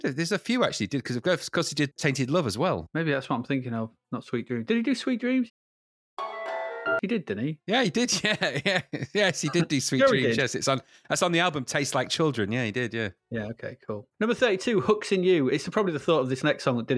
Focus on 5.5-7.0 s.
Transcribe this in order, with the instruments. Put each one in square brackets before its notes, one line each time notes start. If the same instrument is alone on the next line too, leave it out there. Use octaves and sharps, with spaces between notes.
[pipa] G#3 A3 C#6
[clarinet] E5
[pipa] C3 F4 A5
[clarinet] A#4
[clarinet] D#4 [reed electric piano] G4 E5 F6